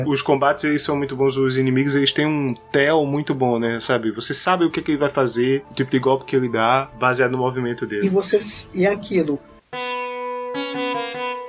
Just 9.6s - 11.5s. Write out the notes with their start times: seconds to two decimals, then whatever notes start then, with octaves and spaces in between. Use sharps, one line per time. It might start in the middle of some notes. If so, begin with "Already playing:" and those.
9.73 B3
10.54 C#4
10.75 B3
10.94 A#3
11.14 B3